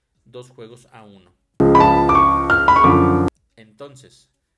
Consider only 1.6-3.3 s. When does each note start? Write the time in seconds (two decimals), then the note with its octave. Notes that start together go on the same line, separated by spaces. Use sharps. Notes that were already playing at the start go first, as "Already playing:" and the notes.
Already playing: C#2 C#3 F3
1.75 B5
1.80 A5
2.09 D6
2.15 C#6
2.50 F6
2.68 B5
2.76 C#6
2.84 F#2 D3 F3 D6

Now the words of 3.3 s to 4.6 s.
Entonces,